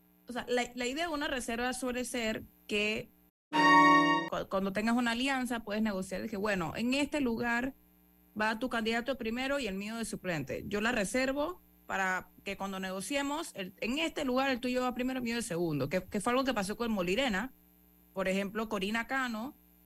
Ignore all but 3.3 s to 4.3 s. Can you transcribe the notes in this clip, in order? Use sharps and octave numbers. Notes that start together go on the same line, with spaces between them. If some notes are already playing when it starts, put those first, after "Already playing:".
E3 F#3 D4 A#5 C#6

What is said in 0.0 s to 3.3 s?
o sea, la, idea de una reserva suele ser que